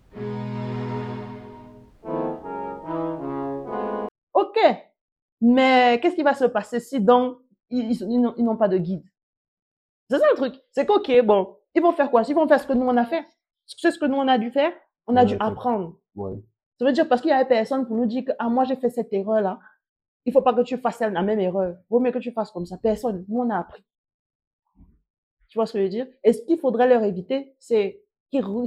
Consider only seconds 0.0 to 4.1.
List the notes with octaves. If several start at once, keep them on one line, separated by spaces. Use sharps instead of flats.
G#2 B2 G#3 D#4
D#3 F3 A3 B3 C4 E4
C#2 F#2 G#4 A#4
E3 D#4
C#3 F4
G#3 A3 B3 C4 F4 F#4